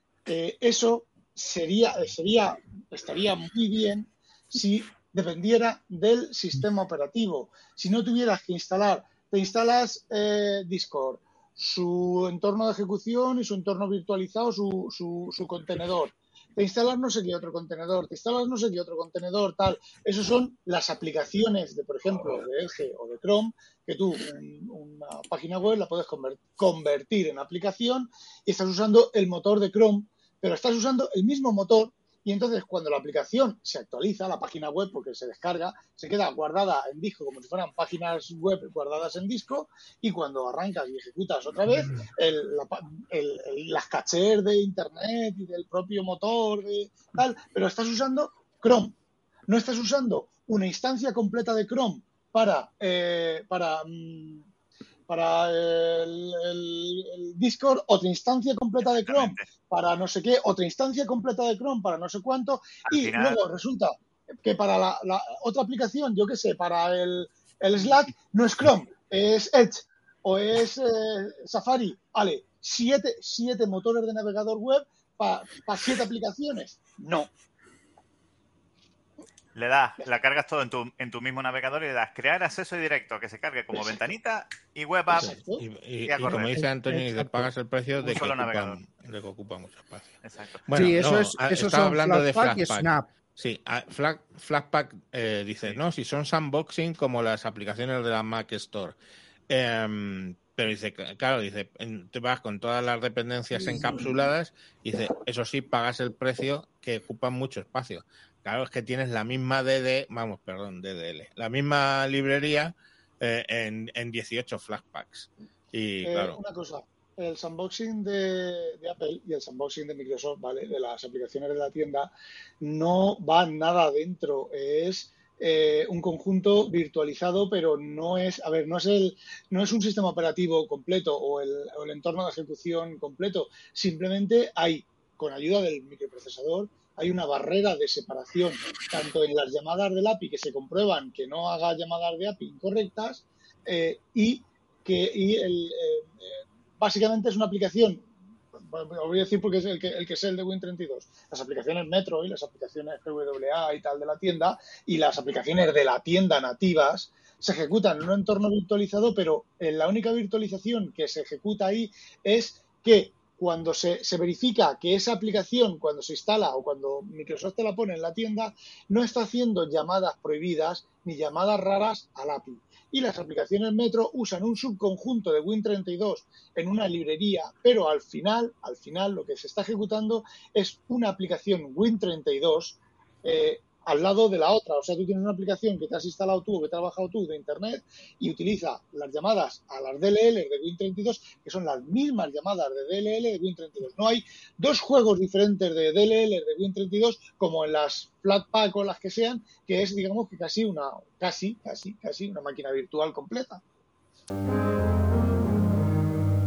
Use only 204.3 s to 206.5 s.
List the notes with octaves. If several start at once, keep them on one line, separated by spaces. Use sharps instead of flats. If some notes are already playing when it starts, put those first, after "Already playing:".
Already playing: G2
G#3 C4
F2 C3
G3 A#3
G2 F3 G#3
D#3
G2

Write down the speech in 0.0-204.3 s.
eso sería, sería, estaría muy bien si dependiera del sistema operativo. Si no tuvieras que instalar, te instalas eh, Discord, su entorno de ejecución y su entorno virtualizado, su, su, contenedor. Te instalas no sé qué otro contenedor, te instalas no sé qué otro contenedor, tal. Esas son las aplicaciones de, por ejemplo, de Edge o de Chrome, que tú un- una página web la puedes conver- convertir en aplicación y estás usando el motor de Chrome, pero estás usando el mismo motor y entonces cuando la aplicación se actualiza, la página web, porque se descarga, se queda guardada en disco como si fueran páginas web guardadas en disco y cuando arrancas y ejecutas otra vez, el- la el- las cachés de internet y del propio motor, de tal, pero estás usando Chrome. No estás usando una instancia completa de Chrome para, eh, para, mm, para el, el- el Discord, otra instancia completa de Chrome para no sé qué, otra instancia completa de Chrome para no sé cuánto, Al y final- luego resulta que para la, la otra aplicación, yo qué sé, para el, el Slack, no es Chrome, es Edge o es eh, Safari. Vale, siete, siete motores de navegador web para siete aplicaciones. No. Le das, la cargas todo en tu, en tu mismo navegador y le das crear acceso directo, que se cargue como Exacto. ventanita y web app. Y, y- como dice Antonio, dice, Exacto. pagas el precio de que, ocupa, de que ocupa mucho espacio. Exacto. Bueno, sí, eso no, es, eso estaba hablando de Flatpak y. Snap. Sí, Flag, Flatpak eh, dice, Sí. no, si son sandboxing como las aplicaciones de la Mac Store. Em, pero dice, claro, dice, en- te vas con todas las dependencias encapsuladas y dice, eso sí, pagas el precio que ocupan mucho espacio. Claro, es que tienes la misma DD, vamos, perdón, DDL, la misma librería eh, en, en 18 Flatpaks. Y Eh, claro, Una cosa, el sandboxing de, de Apple y el sandboxing de Microsoft, ¿vale? De las aplicaciones de la tienda, no va nada adentro. Es eh, un conjunto virtualizado, pero no es, a ver, no es el, no es un sistema operativo completo o el, o el entorno de ejecución completo. Simplemente hay, con ayuda del microprocesador, hay una barrera de separación, tanto en las llamadas del API que se comprueban que no haga llamadas de API incorrectas, eh, y que eh, eh, básicamente es una aplicación, lo voy a decir porque es el que, el que es el de Win32, las aplicaciones Metro y las aplicaciones PWA y tal de la tienda y las aplicaciones de la tienda nativas se ejecutan en un entorno virtualizado, pero la única virtualización que se ejecuta ahí es que cuando se, se verifica que esa aplicación, cuando se instala o cuando Microsoft te la pone en la tienda, no está haciendo llamadas prohibidas ni llamadas raras al API. Y las aplicaciones Metro usan un subconjunto de Win32 en una librería, pero al final, al final lo que se está ejecutando es una aplicación Win32 eh, al lado de la otra. O sea, tú tienes una aplicación que te has instalado tú que te has bajado tú de Internet y utiliza las llamadas a las DLL de Win32, que son las mismas llamadas de DLL de Win32. No hay dos juegos diferentes de DLL de Win32 como en las Flatpak o las que sean, que es, digamos, que casi una, casi, casi, casi una máquina virtual completa.